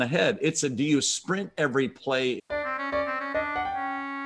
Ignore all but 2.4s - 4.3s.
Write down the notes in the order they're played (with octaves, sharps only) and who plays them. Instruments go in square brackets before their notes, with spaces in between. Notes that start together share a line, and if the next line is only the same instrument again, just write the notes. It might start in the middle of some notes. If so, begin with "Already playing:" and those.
[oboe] D4 [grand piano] D5
[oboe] C4
C#4
[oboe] C#4 [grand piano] D5
[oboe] C4
C#4
[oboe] D4 [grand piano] D#5
[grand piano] F#5
G5
[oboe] C#4